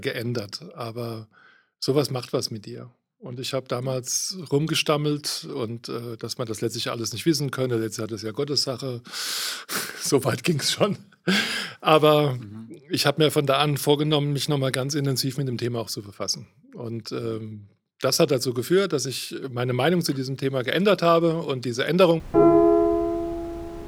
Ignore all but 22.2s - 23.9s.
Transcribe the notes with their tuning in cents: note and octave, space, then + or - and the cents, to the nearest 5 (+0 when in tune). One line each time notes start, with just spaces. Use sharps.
E4 +45 G#4 +0